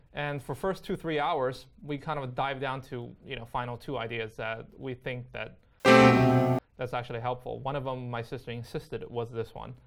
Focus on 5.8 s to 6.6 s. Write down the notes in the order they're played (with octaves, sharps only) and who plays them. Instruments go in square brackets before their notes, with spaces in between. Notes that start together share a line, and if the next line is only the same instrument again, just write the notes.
[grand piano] B2 [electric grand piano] A3 C4 G4 C5
[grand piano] B2
B2
C3